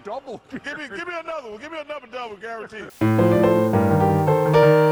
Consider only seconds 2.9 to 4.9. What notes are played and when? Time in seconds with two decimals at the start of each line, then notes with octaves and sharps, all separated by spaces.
3.01 A2
3.18 F3 C5
3.31 A2 D5
3.43 A4 C5
3.54 A2
3.73 G2 G4 A#4
3.91 D#3
4.00 G4 A#4
4.09 D#3
4.27 D#3 A4 C5
4.45 D#3
4.54 A#4 D5
4.63 D#3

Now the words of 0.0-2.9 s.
Double. Give me, give me another one. Give me another double guarantee.